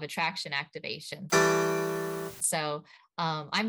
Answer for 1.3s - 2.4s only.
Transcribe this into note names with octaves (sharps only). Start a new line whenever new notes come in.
E3 G3 A3 G4 D5 D6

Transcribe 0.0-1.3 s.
attraction activation.